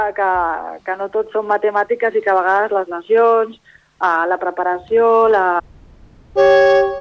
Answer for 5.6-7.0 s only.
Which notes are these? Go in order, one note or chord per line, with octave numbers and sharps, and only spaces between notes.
G4 C#5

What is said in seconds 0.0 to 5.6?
que, que no tot són matemàtiques i que a vegades les lesions, eh, la preparació, la,